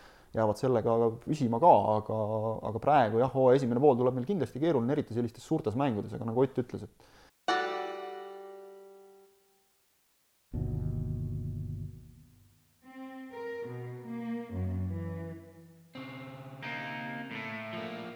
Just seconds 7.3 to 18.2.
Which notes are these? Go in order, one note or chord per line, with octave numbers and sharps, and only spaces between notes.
G3 F#4 A4 D5 F#5
G1 D#2 B2
C4
A#4
B2
A#3
F#2
E3
C#3 C4
A#3 D#4
A2 A3
F3 A#3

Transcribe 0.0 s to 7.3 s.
jäävad sellega püsima ka, aga, aga praegu jah, hooaja esimene pool tuleb meil kindlasti keeruline, eriti sellistes suurtes mängudes, aga nagu Ott ütles, et